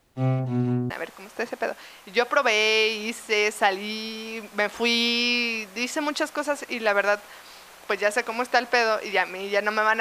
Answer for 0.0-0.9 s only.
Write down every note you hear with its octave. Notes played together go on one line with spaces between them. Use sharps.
C3
B2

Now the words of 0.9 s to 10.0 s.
A ver cómo está ese pedo. Yo probé, hice, salí, me fui, hice muchas cosas y la verdad, pues ya sé cómo está el pedo y ya a mí ya no me van